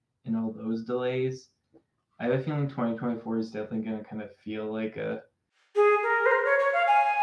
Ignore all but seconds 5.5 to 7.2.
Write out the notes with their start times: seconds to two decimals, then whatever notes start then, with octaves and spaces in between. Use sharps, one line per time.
5.76 G#4
6.03 A#4
6.26 C5
6.32 A#4
6.45 C#5
6.59 C#5
6.73 F5
6.87 G#5